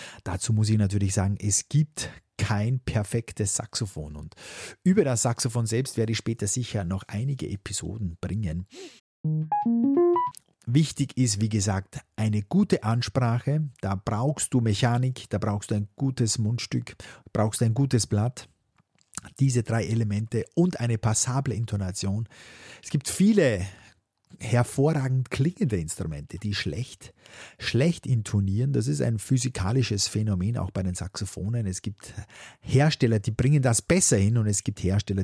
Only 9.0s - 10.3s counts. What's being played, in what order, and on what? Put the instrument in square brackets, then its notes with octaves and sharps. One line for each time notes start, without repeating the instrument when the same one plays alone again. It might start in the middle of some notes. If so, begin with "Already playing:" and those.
[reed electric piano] D#3
G#5
A#3
C#4
F4
B5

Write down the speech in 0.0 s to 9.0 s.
Dazu muss ich natürlich sagen, es gibt kein perfektes Saxophon. Und über das Saxophon selbst werde ich später sicher noch einige Episoden bringen.